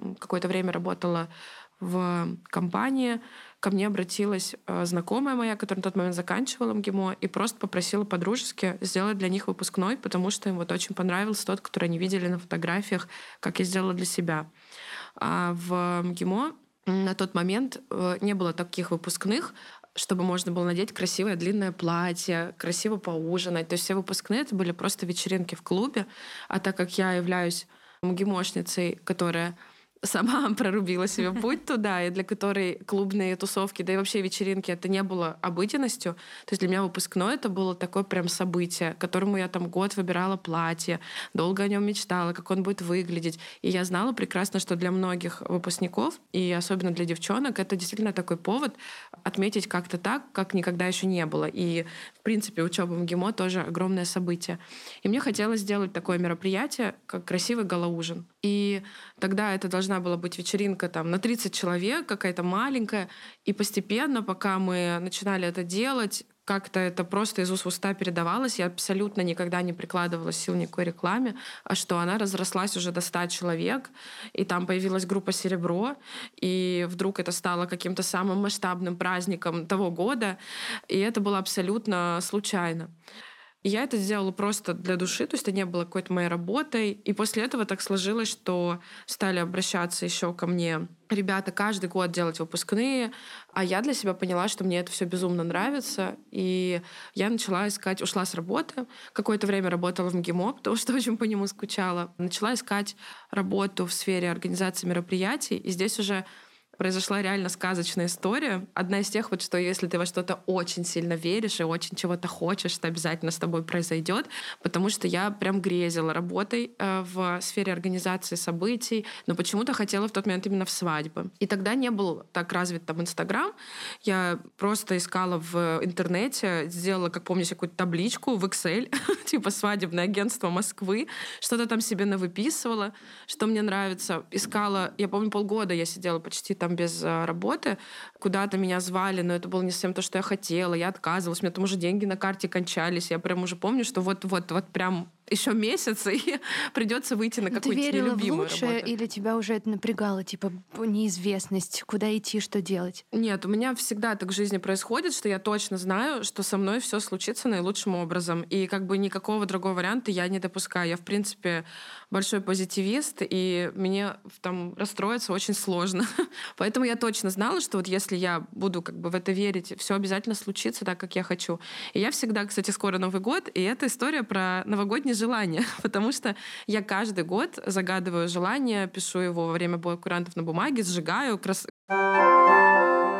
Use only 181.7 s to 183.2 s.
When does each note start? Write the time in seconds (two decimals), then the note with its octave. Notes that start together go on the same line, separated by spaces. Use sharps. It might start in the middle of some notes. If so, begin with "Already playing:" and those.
181.90 G3 G5
182.14 A5
182.17 C4 F4 C6
182.46 G3 A5
182.74 C4 F4
183.02 G3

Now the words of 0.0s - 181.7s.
какое-то время работала в компании, ко мне обратилась э, знакомая моя, которая на тот момент заканчивала МГИМО, и просто попросила по-дружески сделать для них выпускной, потому что им вот очень понравился тот, который они видели на фотографиях, как я сделала для себя. А в МГИМО на тот момент э, не было таких выпускных, чтобы можно было надеть красивое длинное платье, красиво поужинать. То есть все выпускные это были просто вечеринки в клубе. А так как я являюсь МГИМОшницей, которая сама прорубила себе путь туда, и для которой клубные тусовки, да и вообще вечеринки, это не было обыденностью. То есть для меня выпускной это было такое прям событие, которому я там год выбирала платье, долго о нем мечтала, как он будет выглядеть. И я знала прекрасно, что для многих выпускников, и особенно для девчонок, это действительно такой повод отметить как-то так, как никогда еще не было. И, в принципе, учеба в МГИМО тоже огромное событие. И мне хотелось сделать такое мероприятие, как красивый галаужин. И тогда это должно должна была быть вечеринка там на 30 человек, какая-то маленькая. И постепенно, пока мы начинали это делать, как-то это просто из уст в уста передавалось. Я абсолютно никогда не прикладывала сил никакой рекламе, а что она разрослась уже до 100 человек, и там появилась группа «Серебро», и вдруг это стало каким-то самым масштабным праздником того года, и это было абсолютно случайно. И я это сделала просто для души, то есть это не было какой-то моей работой. И после этого так сложилось, что стали обращаться еще ко мне ребята каждый год делать выпускные, а я для себя поняла, что мне это все безумно нравится, и я начала искать, ушла с работы, какое-то время работала в МГИМО, потому что очень по нему скучала, начала искать работу в сфере организации мероприятий, и здесь уже произошла реально сказочная история. Одна из тех, вот что если ты во что-то очень сильно веришь и очень чего-то хочешь, это обязательно с тобой произойдет, потому что я прям грезила работой э, в сфере организации событий, но почему-то хотела в тот момент именно в свадьбы. И тогда не был так развит там Инстаграм. Я просто искала в интернете, сделала, как помню, какую-то табличку в Excel, типа свадебное агентство Москвы, что-то там себе навыписывала, что мне нравится. Искала, я помню, полгода я сидела почти там там без э, работы, куда-то меня звали, но это было не совсем то, что я хотела, я отказывалась, у меня там уже деньги на карте кончались, я прям уже помню, что вот-вот, вот прям еще месяц, и придется выйти на какую-нибудь Ты верила нелюбимую в лучшее, работу. или тебя уже это напрягало, типа неизвестность, куда идти, что делать? Нет, у меня всегда так в жизни происходит, что я точно знаю, что со мной все случится наилучшим образом. И как бы никакого другого варианта я не допускаю. Я, в принципе, большой позитивист, и мне там расстроиться очень сложно. Поэтому я точно знала, что вот если я буду как бы в это верить, все обязательно случится так, как я хочу. И я всегда, кстати, скоро Новый год, и это история про новогодний желание, потому что я каждый год загадываю желание, пишу его во время боя курантов на бумаге, сжигаю, крас-